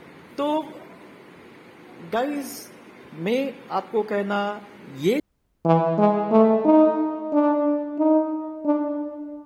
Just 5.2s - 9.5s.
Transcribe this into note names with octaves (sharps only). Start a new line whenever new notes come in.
E3
G#3
A3
D#4
D4
D#4
D4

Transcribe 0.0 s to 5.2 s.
तो गाइस मैं आपको कहना ये